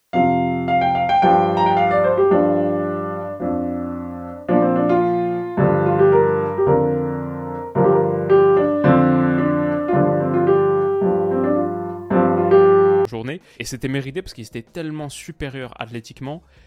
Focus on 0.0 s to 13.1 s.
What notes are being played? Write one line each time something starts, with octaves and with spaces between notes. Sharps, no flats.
F2 C3 F3 F5
F5
G5
F5
G5
G2 F3 G5
A#5
G5
F5
D5
C5
G4
G2 F3 D4
F2 F3 D4
A#2 F3 D4
C4
D4
F4
G2 D3 F3
F4
G4
A#4
G4
F2 D3 F3 A#4
G2 D3 F3 A#4
G4
A#4
G4
D4
F2 D3 F3 C4
D4
F4
G2 D3 F3 D4
D4
C4
F4
G4
G2 F3
C4
D4
F4
G2 F3 C4
F4
G4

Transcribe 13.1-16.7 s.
journée, et c'était mérité parce qu'ils étaient tellement supérieurs athlétiquement,